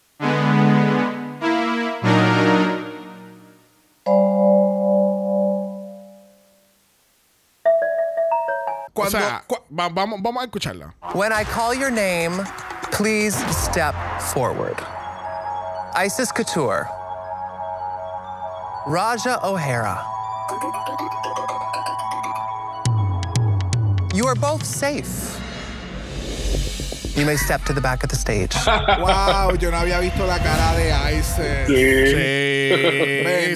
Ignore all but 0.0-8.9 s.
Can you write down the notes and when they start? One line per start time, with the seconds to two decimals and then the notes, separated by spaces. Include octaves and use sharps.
0.19 D3 G#3 B3
1.40 A#3 E4
2.02 A#2 F#3 D4 D#4 A#4
4.06 G3 C5 D5 F5 G#5 B5
7.66 E5
7.82 D5
7.98 E5
8.17 E5
8.31 A#5
8.48 C#5
8.67 G#5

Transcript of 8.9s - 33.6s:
Cuando, o sea, cua- va- vamos, vamos a escucharla. When I call your name, please step forward. Isis Couture. Raja O'Hara. You are both safe. You may step to the back of the stage. wow, yo no había visto la cara de Ice. Sí,